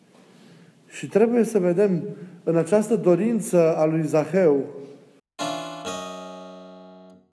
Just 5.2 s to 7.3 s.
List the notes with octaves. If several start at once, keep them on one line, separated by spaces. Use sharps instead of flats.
E3 C#4 D4 F4
F#2 C#4 D#5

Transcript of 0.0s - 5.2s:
Și trebuie să vedem în această dorință a lui Zaheu